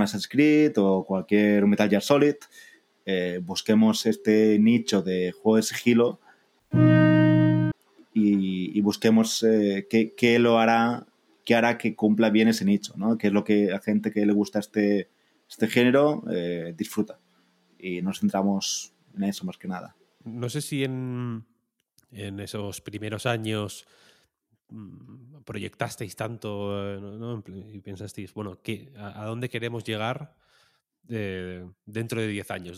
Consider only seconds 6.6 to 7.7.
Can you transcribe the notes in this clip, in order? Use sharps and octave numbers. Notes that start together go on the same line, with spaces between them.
B2 F3 D#4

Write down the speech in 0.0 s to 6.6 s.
Assassin's Creed o cualquier Metal Gear Solid, eh, busquemos este nicho de juego de sigilo